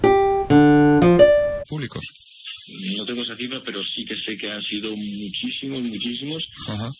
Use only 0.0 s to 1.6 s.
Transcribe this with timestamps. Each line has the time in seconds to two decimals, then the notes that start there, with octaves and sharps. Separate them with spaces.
0.04 G4
0.50 D3
1.02 F3
1.19 D5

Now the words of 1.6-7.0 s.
públicos. No tengo esa cifra, pero sí que sé que han sido muchísimos, muchísimos.